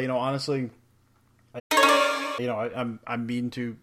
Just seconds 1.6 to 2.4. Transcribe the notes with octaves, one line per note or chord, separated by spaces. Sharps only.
D#4
C#5
C#4
D5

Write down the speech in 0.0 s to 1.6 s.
you know, honestly, uh,